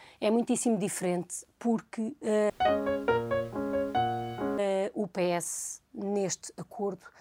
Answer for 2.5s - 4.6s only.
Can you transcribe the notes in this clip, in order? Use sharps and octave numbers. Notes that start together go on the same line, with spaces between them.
F#5
G#3 C#4 D#5
C#5
A#2 A#4
C#5
G#3 C#4
C#5
A#2 F#5
G#3 C#4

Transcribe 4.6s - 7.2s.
o PS, neste acordo,